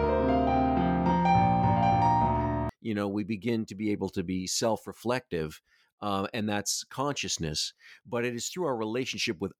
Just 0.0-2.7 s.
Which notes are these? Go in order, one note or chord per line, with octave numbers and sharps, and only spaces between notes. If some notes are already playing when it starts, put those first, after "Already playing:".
Already playing: D2 A#4
C5
C3
F5
C3 G5
F3
F3 A#5
G5
A#1
A#1 A#5
F5
G5
A#1
A#5
D2 A#5
A#5